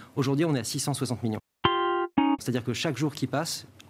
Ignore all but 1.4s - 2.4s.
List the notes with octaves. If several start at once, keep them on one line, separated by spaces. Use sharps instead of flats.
F4 G4 C6
C#4 D#4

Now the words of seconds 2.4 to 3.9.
C'est-à-dire que chaque jour qui passe,